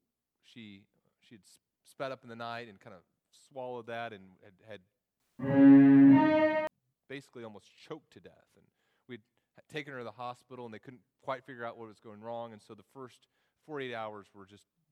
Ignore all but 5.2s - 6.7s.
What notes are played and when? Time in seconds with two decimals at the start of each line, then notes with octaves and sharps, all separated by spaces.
5.45 C#3
6.12 D#4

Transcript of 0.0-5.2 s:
she she had sped up in the night and kind of swallowed that and had, had